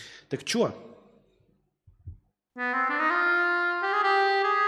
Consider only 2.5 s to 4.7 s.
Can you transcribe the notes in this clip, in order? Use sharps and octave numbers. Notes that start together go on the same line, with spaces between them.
B3
C4
D4
D#4
F4
G4
G#4
G4
G#4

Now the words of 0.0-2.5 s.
Так что? А,